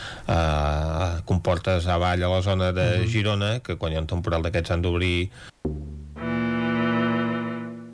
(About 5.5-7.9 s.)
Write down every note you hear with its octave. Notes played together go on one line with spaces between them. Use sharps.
D2
A#2 E3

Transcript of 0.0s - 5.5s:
a eh, comportes avall a la zona de Mhm. Girona, que quan hi ha un temporal d'aquests han d'obrir